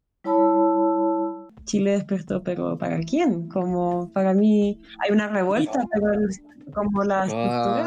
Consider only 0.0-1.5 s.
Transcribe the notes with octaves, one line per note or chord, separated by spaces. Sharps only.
G3 E4 C#5 A5 B5 E6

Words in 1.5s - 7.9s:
Chile despertó, pero ¿para quién? Como para mí hay una revuelta, pero el- como la Oh,